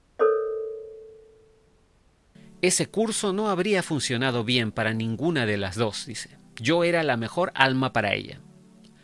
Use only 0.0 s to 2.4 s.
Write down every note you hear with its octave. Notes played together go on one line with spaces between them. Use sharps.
A4 A#4 C5 C#5 D#5